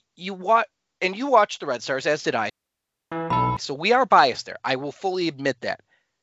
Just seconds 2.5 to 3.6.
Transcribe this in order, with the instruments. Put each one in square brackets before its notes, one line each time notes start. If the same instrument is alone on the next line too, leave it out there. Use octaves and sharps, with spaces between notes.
[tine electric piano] E3
[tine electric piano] B1 A4 [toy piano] B5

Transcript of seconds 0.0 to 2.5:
you watch and you watch the Red Stars as did I.